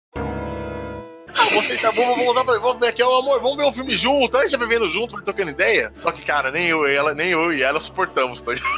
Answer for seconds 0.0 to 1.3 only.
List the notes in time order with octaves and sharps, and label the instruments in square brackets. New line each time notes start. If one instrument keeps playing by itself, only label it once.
[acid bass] D2 [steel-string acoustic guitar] G#2 [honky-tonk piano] C#3 A#3 [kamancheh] E4 B4